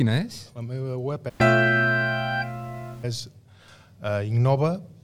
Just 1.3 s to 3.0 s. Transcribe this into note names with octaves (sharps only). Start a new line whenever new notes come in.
B2 A3 F4 C#5 E5 G5 G6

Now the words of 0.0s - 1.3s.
quina és? La meva web